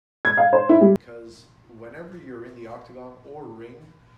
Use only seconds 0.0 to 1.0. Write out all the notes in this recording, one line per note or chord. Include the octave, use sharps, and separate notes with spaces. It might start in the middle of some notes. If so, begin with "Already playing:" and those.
G#6
F5
C5
E4
G3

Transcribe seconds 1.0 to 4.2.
Because whenever you're in the octagon or ring,